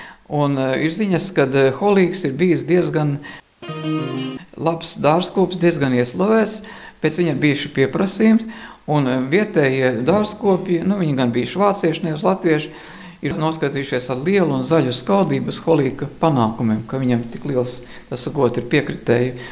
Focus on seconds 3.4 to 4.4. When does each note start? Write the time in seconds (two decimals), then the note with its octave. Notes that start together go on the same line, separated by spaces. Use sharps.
3.63 F4
3.68 D#3 D#4
3.84 D#4
3.98 C3 F4
4.14 C4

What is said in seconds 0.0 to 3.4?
Un uh, ir ziņas, ka uh, Holīgs ir bijis diezgan